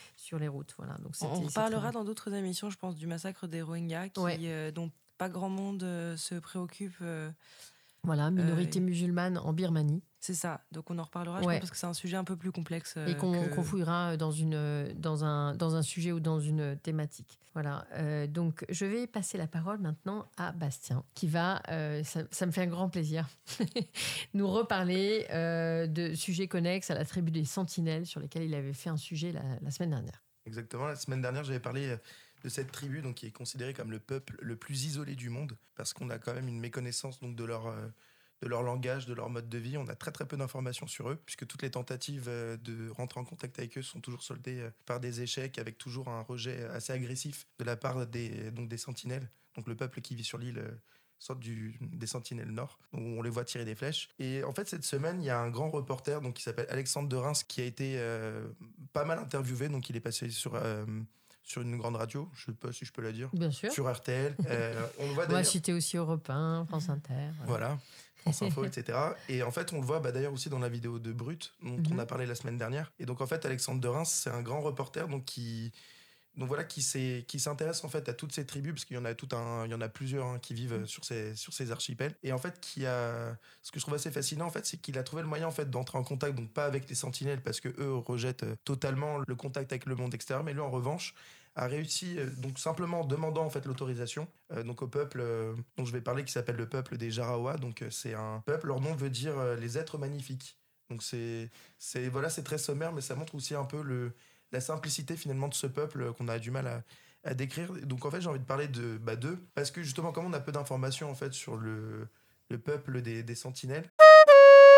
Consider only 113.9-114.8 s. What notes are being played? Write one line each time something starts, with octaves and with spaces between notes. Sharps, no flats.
D#5
D5
C#5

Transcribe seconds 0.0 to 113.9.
sur les routes. Voilà. Donc On très dans d'autres émissions, je pense, du massacre des Rohingyas, qui, Ouais. euh, dont pas grand monde se préoccupe. Euh, Voilà, minorité Euh, musulmane en Birmanie. c'est ça. Donc on en reparlera, je Ouais. pense, parce que c'est un sujet un peu plus complexe. euh, et qu'on fouillera dans, une, dans, un, dans un sujet ou dans une thématique. Voilà. Euh, donc, je vais passer la parole maintenant à Bastien, qui va, euh, ça, ça me fait un grand plaisir, nous reparler euh, de sujets connexes à la tribu des Sentinelles, sur lesquels il avait fait un sujet la, la semaine dernière. Exactement. La semaine dernière, j'avais parlé euh, de cette tribu donc, qui est considérée comme le peuple le plus isolé du monde parce qu'on a quand même une méconnaissance donc, de, leur, euh, de leur langage, de leur mode de vie. On a très très peu d'informations sur eux puisque toutes les tentatives euh, de rentrer en contact avec eux sont toujours soldées euh, par des échecs avec toujours un rejet assez agressif de la part des, donc, des sentinelles, donc le peuple qui vit sur l'île. sorte du, des Sentinelles Nord, où on les voit tirer des flèches. Et en fait, cette semaine, il y a un grand reporter donc, qui s'appelle Alexandre de Reims qui a été pas mal interviewé. Donc, il est passé sur, sur une grande radio, je sais pas si je peux la dire, Bien sûr. sur RTL. Euh, on le voit d'ailleurs. citer aussi Europe 1, France Inter. Voilà, France Info, etc. Et en fait, on le voit bah, d'ailleurs aussi dans la vidéo de Brut, dont on Mhm. a parlé la semaine dernière. Et donc, en fait, Alexandre de Reims, c'est un grand reporter donc, qui, donc, voilà, qui, s'intéresse en fait à toutes ces tribus, parce qu'il y en a, tout un, il y en a plusieurs hein, qui vivent sur ces, sur ces archipels. Et en fait, qui a, ce que je trouve assez fascinant, en fait, c'est qu'il a trouvé le moyen en fait, d'entrer en contact, donc pas avec les sentinelles, parce que eux rejettent euh, totalement le contact avec le monde extérieur, mais lui, en revanche, a réussi, euh, donc simplement en demandant en fait l'autorisation, euh, donc au peuple euh, dont je vais parler, qui s'appelle le peuple des Jarawa. Donc c'est un peuple, leur nom veut dire les êtres magnifiques. Donc c'est, c'est voilà, c'est très sommaire, mais ça montre aussi un peu le, la simplicité finalement de ce peuple euh, qu'on a du mal à, décrire. Donc en fait, j'ai envie de parler de bah, d'eux, parce que justement, comme on a peu d'informations en fait sur le le peuple des, sentinelles.